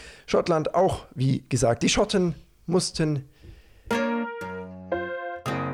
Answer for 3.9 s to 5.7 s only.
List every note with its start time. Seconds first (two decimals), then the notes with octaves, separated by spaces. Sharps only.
3.91 A#3 D4 A#4 C#5
4.41 F#2
4.92 F4 C5
5.46 F#1 C#3 C4 D#6